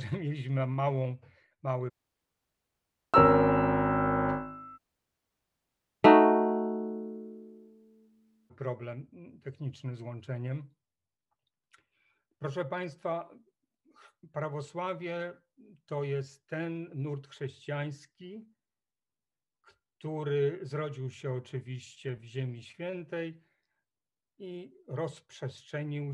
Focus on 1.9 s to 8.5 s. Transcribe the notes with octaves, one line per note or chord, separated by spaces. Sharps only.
G#1 C#4 A#4 E6
A3 D#4 F#4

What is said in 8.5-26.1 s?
problem techniczny z łączeniem. Proszę Państwa, prawosławie to jest ten nurt chrześcijański, który zrodził się oczywiście w Ziemi Świętej i rozprzestrzenił